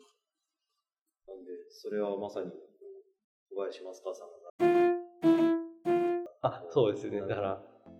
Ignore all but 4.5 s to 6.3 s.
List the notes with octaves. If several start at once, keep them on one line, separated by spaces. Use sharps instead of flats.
F4
E4
F4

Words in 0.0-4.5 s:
なんでそれはまさに小林正川さんが